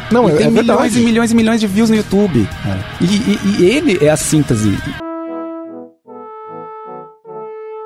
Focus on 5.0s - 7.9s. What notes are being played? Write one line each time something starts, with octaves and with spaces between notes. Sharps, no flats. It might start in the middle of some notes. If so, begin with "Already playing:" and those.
Already playing: E4
B2 G#3 B3
B2 G#3 B3
B2 G#3 B3 A4
A2 E3 B3
D#3 F#3 B3
D#3 F#3 A3 A4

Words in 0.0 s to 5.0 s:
Não, Ele é- tem é milhões verdade. e milhões e milhões de views no YouTube. E, e- e ele é a síntese.